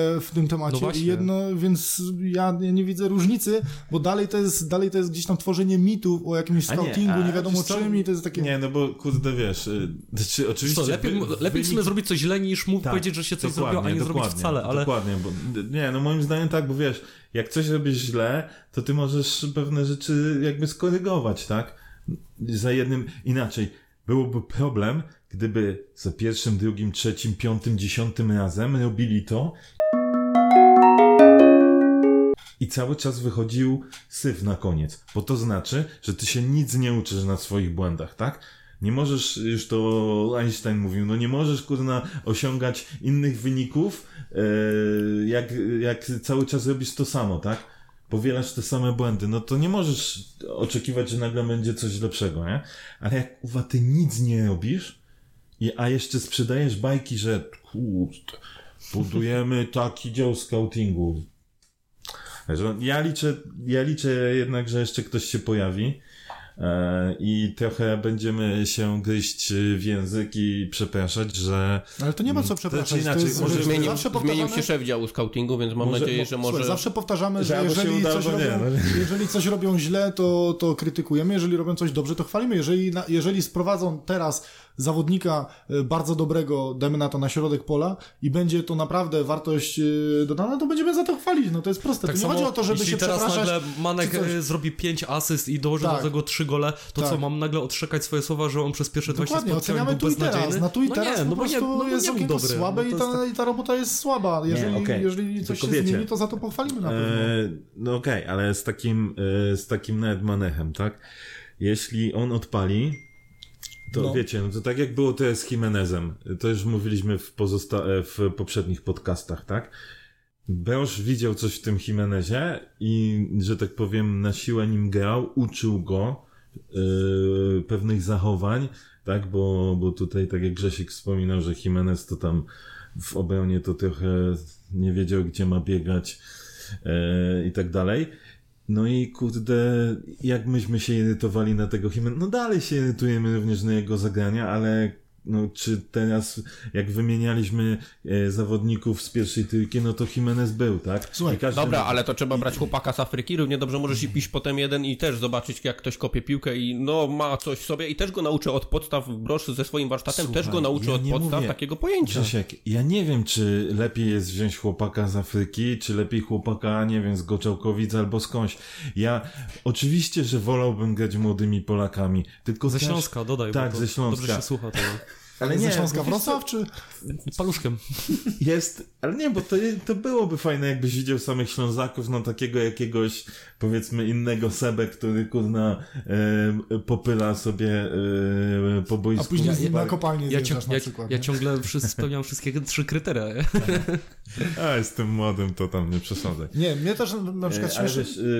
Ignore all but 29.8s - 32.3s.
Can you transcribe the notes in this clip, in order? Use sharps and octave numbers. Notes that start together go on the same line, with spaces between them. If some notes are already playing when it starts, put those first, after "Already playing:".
Already playing: D#5
B3
B3
B3 F5
F#4 F#5
B3
A#5
G#4 F5
C#4 D#5
F4 C#5
C#4
C#4
G#4